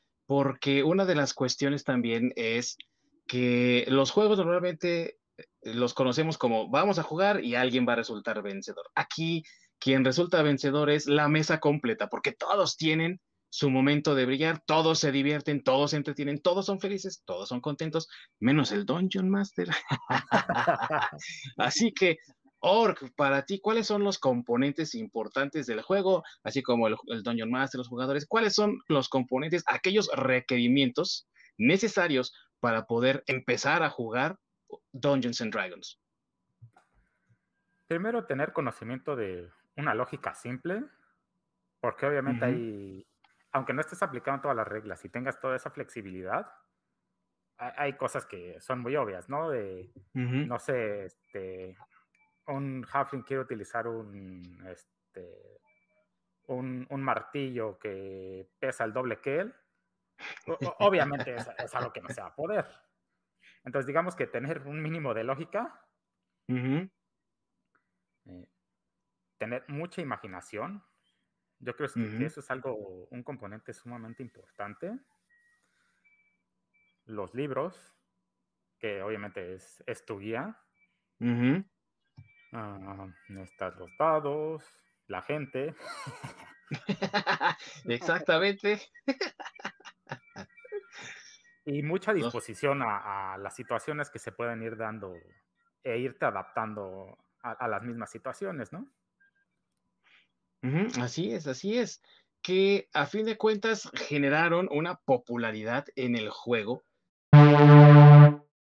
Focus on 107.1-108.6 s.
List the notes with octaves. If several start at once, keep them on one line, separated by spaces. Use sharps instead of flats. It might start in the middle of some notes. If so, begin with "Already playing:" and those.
D3